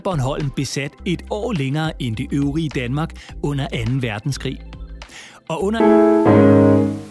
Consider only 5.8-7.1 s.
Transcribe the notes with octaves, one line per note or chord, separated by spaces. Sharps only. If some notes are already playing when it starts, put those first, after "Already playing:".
Already playing: A3 E4 G#4
G#2 D#3 G#3 C#4